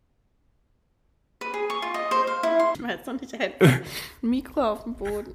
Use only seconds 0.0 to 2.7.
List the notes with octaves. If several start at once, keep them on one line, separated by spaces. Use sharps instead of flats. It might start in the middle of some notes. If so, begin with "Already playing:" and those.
B4
G#4
C#6
F4
D#5
C5
F5
E4
C6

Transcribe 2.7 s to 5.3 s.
Ich weiß noch nicht ein Mikro auf dem Boden.